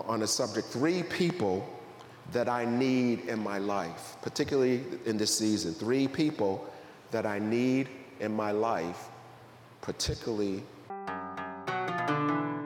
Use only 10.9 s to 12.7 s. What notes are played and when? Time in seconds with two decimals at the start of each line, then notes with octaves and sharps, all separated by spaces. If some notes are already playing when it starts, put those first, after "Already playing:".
Already playing: G3 G4
11.07 F#2
11.37 F#2
11.67 B2 F#3 F#4
11.88 F3 F4
11.98 B2
12.08 D3 D4
12.28 E3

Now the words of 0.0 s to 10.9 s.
on a subject three people that I need in my life, particularly in this season. Three people that I need in my life, particularly